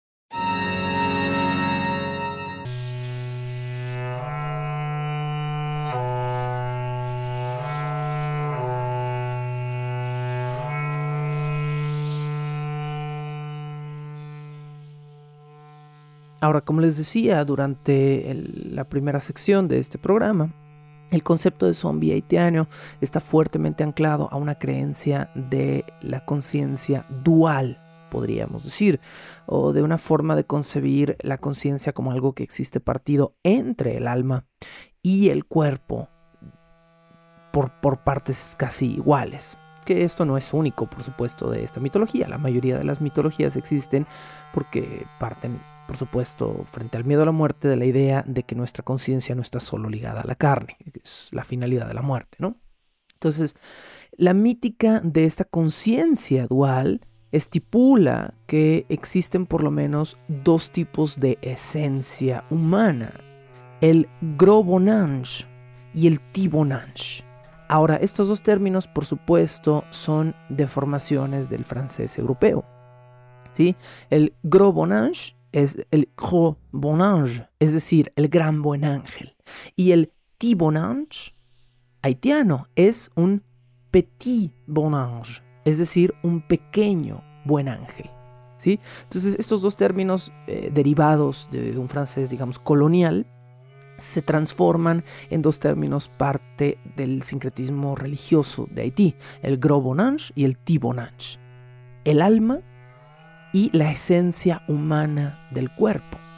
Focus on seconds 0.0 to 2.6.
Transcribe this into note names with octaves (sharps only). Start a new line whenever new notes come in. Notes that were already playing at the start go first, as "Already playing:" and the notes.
G#1 F#2 C#3 A#5 E6